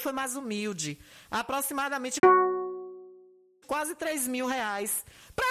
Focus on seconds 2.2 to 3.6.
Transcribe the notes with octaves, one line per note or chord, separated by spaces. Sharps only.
F#4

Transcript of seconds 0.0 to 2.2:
foi mais humilde. Aproximadamente